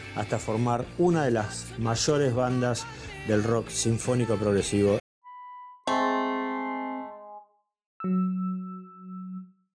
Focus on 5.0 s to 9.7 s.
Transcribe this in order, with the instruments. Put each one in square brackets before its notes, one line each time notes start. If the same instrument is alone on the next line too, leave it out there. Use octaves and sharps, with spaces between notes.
[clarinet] B5
[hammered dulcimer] G#3 [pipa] A3 [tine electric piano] C4 [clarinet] C6
[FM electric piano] F#3 E6